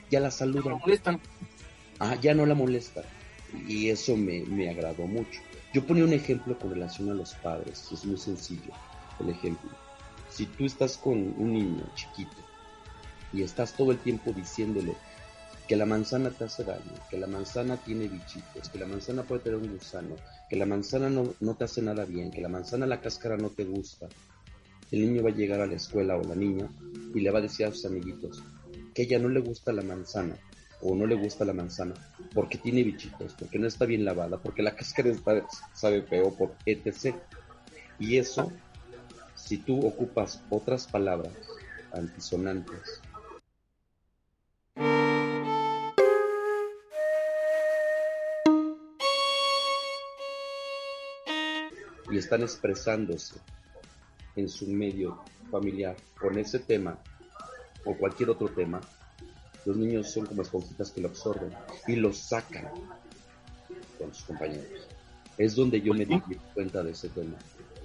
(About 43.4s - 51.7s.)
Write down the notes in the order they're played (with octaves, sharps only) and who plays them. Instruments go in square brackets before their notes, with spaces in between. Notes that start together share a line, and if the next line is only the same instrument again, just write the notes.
[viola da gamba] D3 B3 A#4
A4
[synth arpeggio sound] G4 C5 [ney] G#4
[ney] D#5
[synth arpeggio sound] D#4
[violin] C#5 C#6
C#5
D#4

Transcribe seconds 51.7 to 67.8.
y están expresándose en su medio familiar con ese tema o cualquier otro tema, los niños son como esponjitas que lo absorben y lo sacan con sus compañeros. Es donde yo me di cuenta de ese tema.